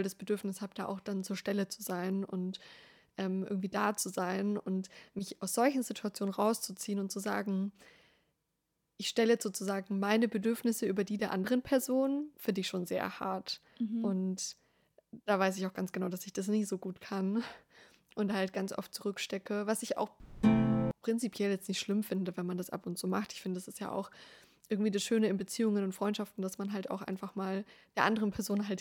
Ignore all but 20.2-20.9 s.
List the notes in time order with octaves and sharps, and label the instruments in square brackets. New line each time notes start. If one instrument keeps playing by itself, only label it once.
[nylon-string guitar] C3 E3 A3 C4 G5